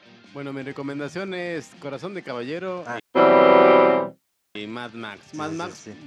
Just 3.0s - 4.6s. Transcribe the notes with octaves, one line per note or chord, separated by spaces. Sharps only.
B2 E3 F#3 G3 C4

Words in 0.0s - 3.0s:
Bueno, mi recomendación es Corazón de Caballero Ah.